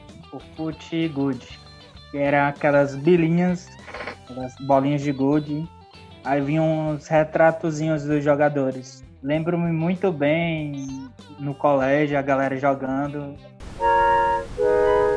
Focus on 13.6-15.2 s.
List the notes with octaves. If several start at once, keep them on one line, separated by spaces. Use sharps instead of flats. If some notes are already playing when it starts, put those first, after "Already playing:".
F4 A#4 C#5 A#5
D#4 G#4 B4
B5